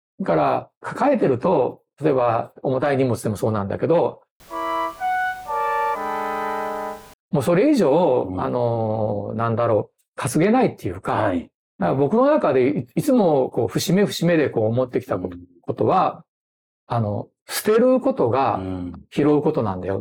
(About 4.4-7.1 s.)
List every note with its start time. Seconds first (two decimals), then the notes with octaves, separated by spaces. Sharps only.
4.51 E4 A#4 C#5 E5 B5 D6
4.99 F#5
5.48 A#4 C#5 D5 A5
5.95 G#3 D4 A4 D#5 G5 B5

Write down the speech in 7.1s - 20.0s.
もうそれ以上、うんあの、なんだろう、担げないっていうか、はい。僕の中でいいつも、こう、節目節目でこう思ってきたことは、あの、捨てることうがん。拾うことなんだよ。